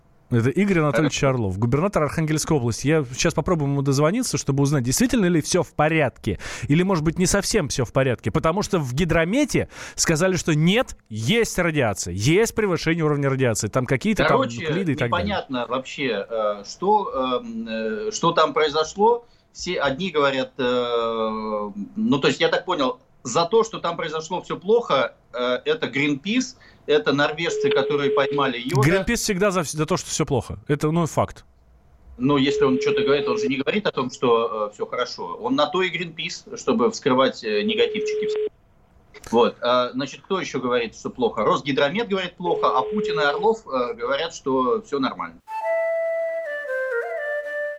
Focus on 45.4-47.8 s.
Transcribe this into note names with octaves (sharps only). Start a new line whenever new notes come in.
A5
E5
E5
D5
C5
A#4
F5
E5
D5
D5